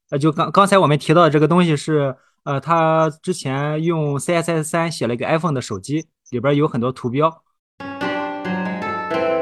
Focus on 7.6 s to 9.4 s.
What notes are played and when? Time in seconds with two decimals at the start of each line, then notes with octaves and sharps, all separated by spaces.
7.80 C#4
8.01 D4 G4 C5
8.45 F#3 C5
8.65 G#3
8.82 A4
9.10 E3 C4